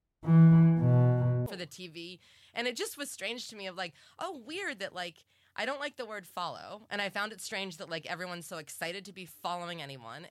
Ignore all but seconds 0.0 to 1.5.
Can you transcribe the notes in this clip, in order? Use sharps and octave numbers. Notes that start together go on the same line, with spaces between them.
E3
B2